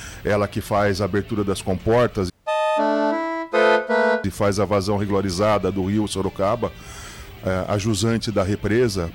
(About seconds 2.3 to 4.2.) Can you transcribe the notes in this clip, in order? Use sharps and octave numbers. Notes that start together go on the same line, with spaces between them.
D#5 A5
A3 D4
E4
A3 F4 A4 B4 C5 D#6
A3 A#3 B4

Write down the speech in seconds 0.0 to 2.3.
ela que faz a abertura das comportas